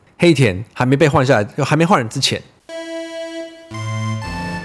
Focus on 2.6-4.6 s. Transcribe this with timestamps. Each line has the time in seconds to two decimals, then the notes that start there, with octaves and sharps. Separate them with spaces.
2.69 E4
3.71 A2 C6
4.22 G1 F2 A5